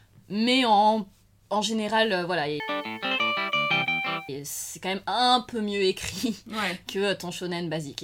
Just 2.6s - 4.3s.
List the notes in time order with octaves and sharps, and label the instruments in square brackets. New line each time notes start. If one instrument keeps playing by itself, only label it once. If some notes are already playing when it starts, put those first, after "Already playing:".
Already playing: [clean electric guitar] A4
G3 D4
A2
G3 C4
C5
A2 D5
G3 E4
D2 D5
C3 E3 G3 G5
E2 G5
E3 G3 C4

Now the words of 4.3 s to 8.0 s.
c'est quand même un peu mieux écrit Ouais. que ton shonen basique.